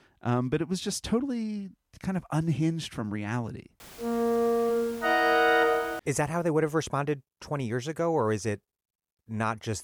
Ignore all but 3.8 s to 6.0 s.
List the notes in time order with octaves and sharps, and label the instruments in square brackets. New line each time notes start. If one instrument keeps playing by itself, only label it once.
[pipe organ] A#3
E4 A#4 D#5 F#5 A#5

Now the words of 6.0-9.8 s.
Is that how they would have responded 20 years ago? Or is it not just